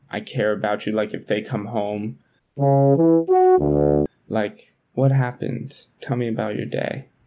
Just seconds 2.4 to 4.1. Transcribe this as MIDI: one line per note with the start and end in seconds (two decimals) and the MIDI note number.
2.58 2.95 49
2.97 3.18 52
3.29 3.56 66
3.59 4.03 38